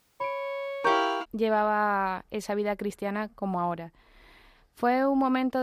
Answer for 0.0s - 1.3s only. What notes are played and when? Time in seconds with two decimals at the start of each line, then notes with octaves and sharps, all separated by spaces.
0.20 C#5 B5 D7
0.84 E4 G4 A#4 F5 A#5 C#6 G6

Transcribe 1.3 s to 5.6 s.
llevaba esa vida cristiana como ahora. Fue un momento